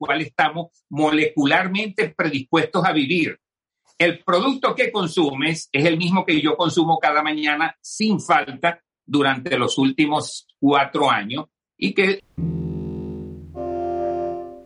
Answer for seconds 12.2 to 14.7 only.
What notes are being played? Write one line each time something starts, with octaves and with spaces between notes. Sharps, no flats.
G#1 E2 D3 E3
C3 F4 D5